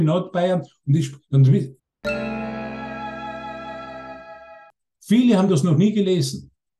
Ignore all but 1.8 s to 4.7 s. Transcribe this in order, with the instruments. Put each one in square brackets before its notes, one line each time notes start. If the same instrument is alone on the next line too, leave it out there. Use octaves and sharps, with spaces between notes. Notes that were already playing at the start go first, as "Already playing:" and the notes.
[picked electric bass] C2 [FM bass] A3 [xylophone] D5 F6 E7 [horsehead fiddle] E5 G#5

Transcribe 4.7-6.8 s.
viele haben das noch nie gelesen.